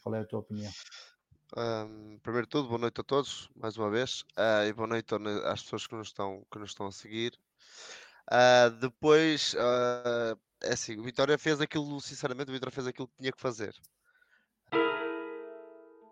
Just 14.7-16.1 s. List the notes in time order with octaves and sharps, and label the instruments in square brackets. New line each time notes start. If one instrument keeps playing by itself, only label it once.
[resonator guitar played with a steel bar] A3 E4 G#4 A#4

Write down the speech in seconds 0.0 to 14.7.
Qual é a tua opinião? Ahm, primeiro de tudo, boa noite a todos, mais uma vez, ah, e boa noite às pessoas que nos estão, que nos estão a seguir. Ah, depois, ah, é assim, o Vitória fez aquilo, sinceramente, o Vitória fez aquilo que tinha que fazer.